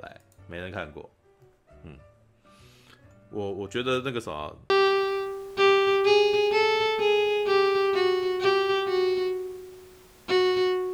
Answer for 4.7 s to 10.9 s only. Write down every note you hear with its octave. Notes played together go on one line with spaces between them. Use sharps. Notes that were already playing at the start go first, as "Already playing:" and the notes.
Already playing: G4
G4
G#4
A4
G#4
G4
F#4
G4
F#4
F#4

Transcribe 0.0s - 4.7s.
没人看过，嗯，我我觉得那个啥，